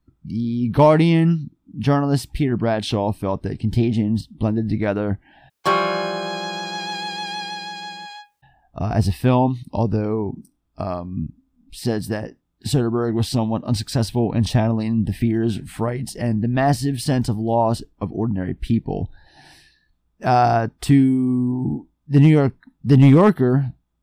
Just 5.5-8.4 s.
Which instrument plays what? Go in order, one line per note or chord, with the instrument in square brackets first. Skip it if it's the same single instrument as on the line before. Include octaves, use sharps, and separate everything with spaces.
[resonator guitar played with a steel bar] E3 F3 G3 [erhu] G#5 [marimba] C#6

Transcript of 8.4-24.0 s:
uh, as a film, although um, says that Soderbergh was somewhat unsuccessful in channeling the fears, frights, and the massive sense of loss of ordinary people. Uh, to the New York, the New Yorker,